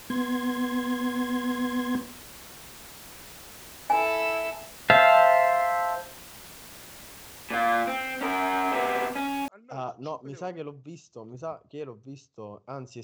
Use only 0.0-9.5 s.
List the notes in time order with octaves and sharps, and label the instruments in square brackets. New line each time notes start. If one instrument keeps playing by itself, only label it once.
[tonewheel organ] B3 C6 G#6
[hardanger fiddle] E4 A4 [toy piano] G#5
[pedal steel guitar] C5 E5 F5 A5
[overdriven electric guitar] A#2 F4
C4
C#4 A#4
C3 B3
C#4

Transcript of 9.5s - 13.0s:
almeno ah, no, mi sa che l'ho visto, mi sa che l'ho visto, anzi, e